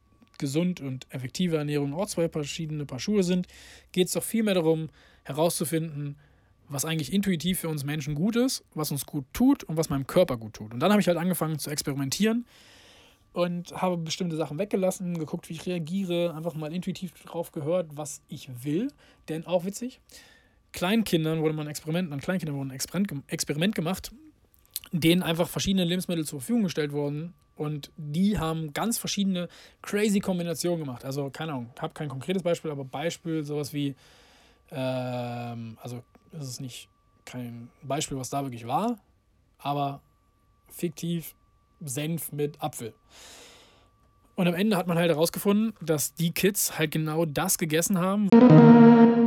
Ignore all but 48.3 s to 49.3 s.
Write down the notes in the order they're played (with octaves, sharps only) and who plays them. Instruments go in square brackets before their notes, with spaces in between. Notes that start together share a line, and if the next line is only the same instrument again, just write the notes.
[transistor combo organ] A#3
B3
D#3
A#3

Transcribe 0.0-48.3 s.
gesund und effektive Ernährung auch zwei verschiedene Paar Schuhe sind, geht es doch viel mehr darum, herauszufinden, was eigentlich intuitiv für uns Menschen gut ist, was uns gut tut und was meinem Körper gut tut. Und dann habe ich halt angefangen zu experimentieren und habe bestimmte Sachen weggelassen, geguckt, wie ich reagiere, einfach mal intuitiv drauf gehört, was ich will. Denn auch witzig, Kleinkindern wurde mal ein Experiment, an Kleinkindern wurde ein Experiment gemacht, denen einfach verschiedene Lebensmittel zur Verfügung gestellt wurden und die haben ganz verschiedene crazy Kombinationen gemacht. Also keine Ahnung, ich habe kein konkretes Beispiel, aber Beispiel sowas wie, ähm, also es ist nicht kein Beispiel, was da wirklich war, aber fiktiv Senf mit Apfel. Und am Ende hat man halt herausgefunden, dass die Kids halt genau das gegessen haben,